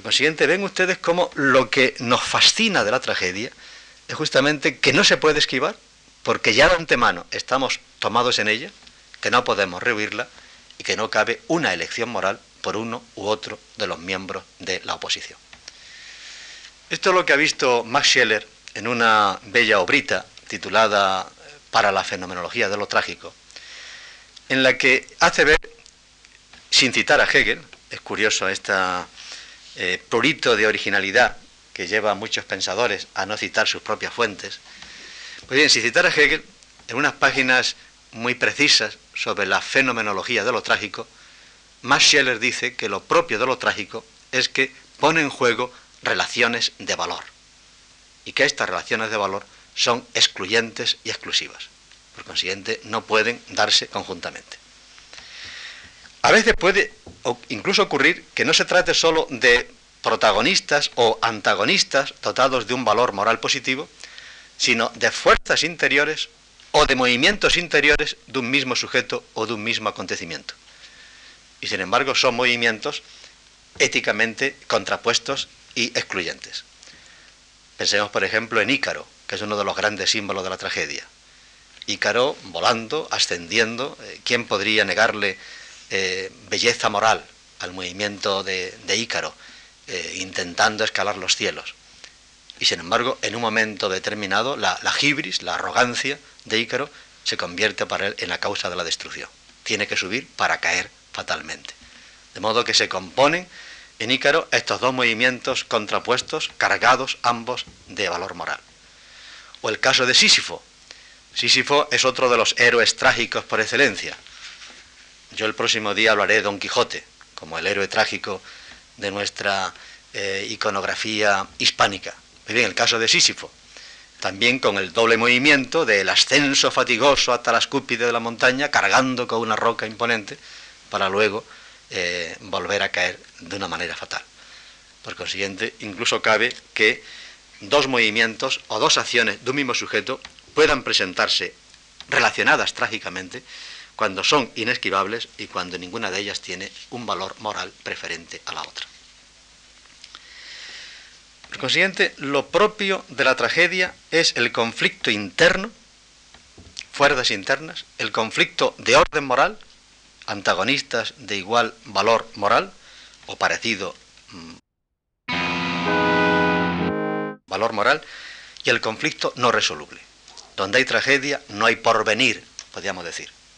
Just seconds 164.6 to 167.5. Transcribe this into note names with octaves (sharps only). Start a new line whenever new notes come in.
F2 B3
D#4 G#4 B4
D#3 G#3 C4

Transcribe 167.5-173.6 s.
valor moral, y el conflicto no resoluble. Donde hay tragedia no hay porvenir, podríamos decir.